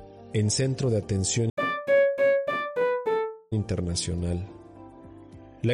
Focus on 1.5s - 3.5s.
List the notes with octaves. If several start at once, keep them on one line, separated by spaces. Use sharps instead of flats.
D5
C#5
C#5
D5
B4
A4